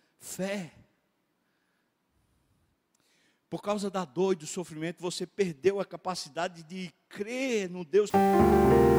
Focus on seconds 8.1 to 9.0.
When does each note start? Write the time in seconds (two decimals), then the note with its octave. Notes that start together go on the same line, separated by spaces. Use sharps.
8.14 G3 G4
8.33 F4
8.39 D2
8.52 G4
8.64 C3
8.70 F4 A#4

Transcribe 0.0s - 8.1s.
fé. Por causa da dor e do sofrimento, você perdeu a capacidade de crer no Deus